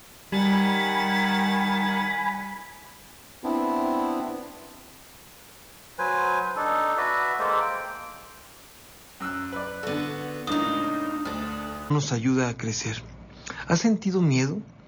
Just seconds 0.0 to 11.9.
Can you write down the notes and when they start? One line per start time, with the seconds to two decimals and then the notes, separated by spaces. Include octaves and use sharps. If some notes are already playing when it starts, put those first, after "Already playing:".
0.32 D#3 G3 F#5 G#5 B5 A6
3.44 B3 C4 D4 E4
5.98 F#3 B4 C5 G#5
6.56 D4 D#4 A4
6.97 F#4 B4 D5 E5
7.39 G#3 A#3 A4 C5
7.61 G5
9.20 F#2 E6 F#6
9.53 B4 D5
9.83 D3 B3 F#4 A4
10.47 C#2 A2 A#3 D4 D#4 D#6
11.25 D2 D4 A4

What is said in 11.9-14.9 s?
nos ayuda a crecer. ¿Has sentido miedo?